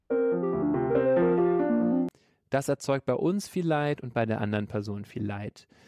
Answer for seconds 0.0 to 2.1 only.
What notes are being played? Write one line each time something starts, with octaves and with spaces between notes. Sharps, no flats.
C4 A#4
F3
G4
D2
D4
C3 F4
A#4
C4
C5
F3
A#4
F4 G4
D4
A#3
F3
C4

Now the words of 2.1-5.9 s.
das erzeugt bei uns viel Leid und bei der anderen Person viel Leid.